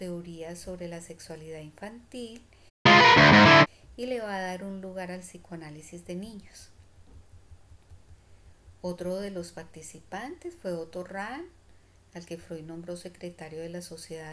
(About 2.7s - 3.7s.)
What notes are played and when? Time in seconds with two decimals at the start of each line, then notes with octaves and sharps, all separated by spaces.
2.86 G#3 F4
3.00 A#4 B4
3.17 D2
3.33 G#2
3.45 D3 E4